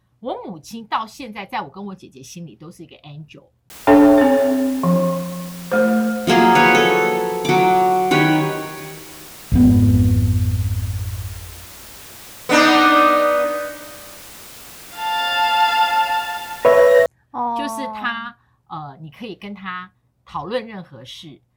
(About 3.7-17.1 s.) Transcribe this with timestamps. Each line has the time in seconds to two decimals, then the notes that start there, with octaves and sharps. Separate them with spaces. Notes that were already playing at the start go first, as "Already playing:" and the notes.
3.87 D4 A4 C#5 E5 G5 A5
4.18 C4 C#5
4.83 F3
5.72 A3 C5
6.27 F3 F#3 A#3 G#4
6.55 B4 C#5
6.75 A4
7.45 F#3 D6
8.11 D#3 G4 B4 C#5
9.52 G#1 F2 B3
12.49 B3 D4 D#4
14.96 F5 A5
16.65 B4 C#5 E5 A#6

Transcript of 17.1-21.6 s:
哦，就是他，呃，你可以跟他讨论任何事，